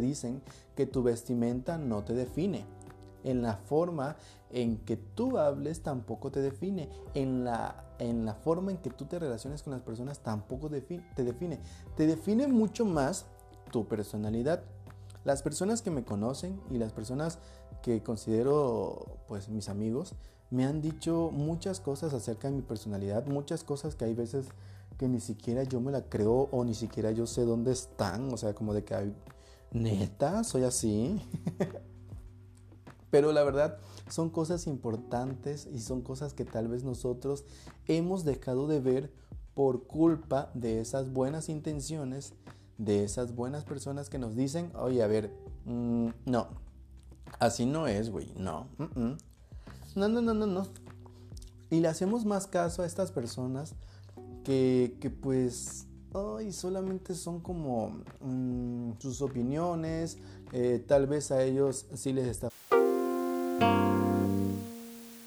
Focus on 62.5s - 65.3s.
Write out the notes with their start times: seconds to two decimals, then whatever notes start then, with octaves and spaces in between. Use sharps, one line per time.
62.72 C4 F4 G4 A#4
63.61 G2 A#3 C#5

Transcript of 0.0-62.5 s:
dicen que tu vestimenta no te define. En la forma en que tú hables tampoco te define. En la, en la forma en que tú te relaciones con las personas tampoco te define. Te define mucho más tu personalidad. Las personas que me conocen y las personas que considero pues mis amigos me han dicho muchas cosas acerca de mi personalidad, muchas cosas que hay veces que ni siquiera yo me la creo o ni siquiera yo sé dónde están, o sea, como de que hay, neta, soy así. Pero la verdad son cosas importantes y son cosas que tal vez nosotros hemos dejado de ver por culpa de esas buenas intenciones de esas buenas personas que nos dicen, oye, a ver, mm, no, así no es, güey, no, no, no, no, no, no. Y le hacemos más caso a estas personas que, que pues, ay, solamente son como mm, sus opiniones, eh, tal vez a ellos sí les está